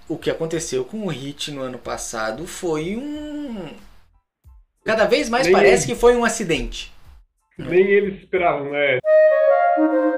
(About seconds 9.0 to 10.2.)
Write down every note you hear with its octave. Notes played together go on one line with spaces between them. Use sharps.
D#5
C#5
F5
D#4
C5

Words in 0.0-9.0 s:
O que aconteceu com o Hit no ano passado foi um. Cada vez mais Nem parece ele. que foi um acidente. Nem eles esperavam, né?